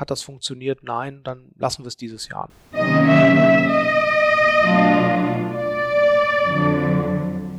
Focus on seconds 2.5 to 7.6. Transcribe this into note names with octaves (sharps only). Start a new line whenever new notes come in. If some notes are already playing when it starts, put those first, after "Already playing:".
C3 D#3 F#3 A#3 C#4 D#5
E5
E5
D#5
B2 F#3 A3 D4 F4
D5
F2 D3 F#3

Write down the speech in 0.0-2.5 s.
Hat das funktioniert? Nein, dann lassen wir es dieses Jahr.